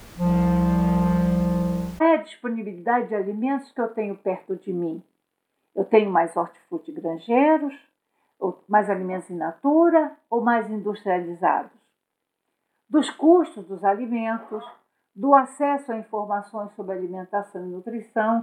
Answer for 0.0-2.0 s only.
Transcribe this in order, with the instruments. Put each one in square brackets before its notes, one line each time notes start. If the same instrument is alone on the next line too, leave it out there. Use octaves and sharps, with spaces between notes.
[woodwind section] C2 F3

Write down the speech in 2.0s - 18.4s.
é a disponibilidade de alimentos que eu tenho perto de mim? Eu tenho mais hortifruti granjeiros, ou mais alimentos in natura ou mais industrializados? Dos custos dos alimentos, do acesso a informações sobre alimentação e nutrição